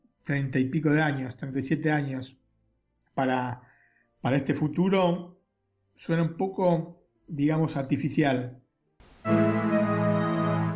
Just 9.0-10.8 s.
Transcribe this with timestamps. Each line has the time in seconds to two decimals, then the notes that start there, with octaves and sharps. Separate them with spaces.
9.24 A2 E3 G#3 E5
9.69 D#5
10.14 D#5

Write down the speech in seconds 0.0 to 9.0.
treinta y pico de años, 37 años para para este futuro suena un poco, digamos, artificial